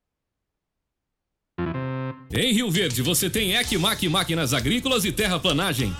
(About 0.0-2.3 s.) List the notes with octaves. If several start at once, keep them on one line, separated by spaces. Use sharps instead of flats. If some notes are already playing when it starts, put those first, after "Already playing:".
F2
E2
C3